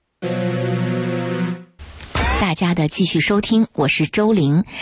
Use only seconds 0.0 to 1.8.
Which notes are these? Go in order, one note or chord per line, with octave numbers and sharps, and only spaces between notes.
B2 F3 F#3